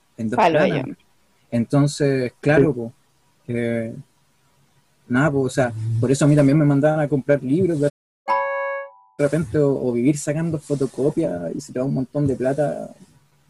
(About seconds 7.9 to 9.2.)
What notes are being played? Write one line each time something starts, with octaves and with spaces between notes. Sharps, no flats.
C#5 G5 A5 B5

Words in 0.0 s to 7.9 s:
En dos planas. Entonces, claro, pues, eh, nada, pues, o sea, por eso a mí también me mandaban a comprar libros de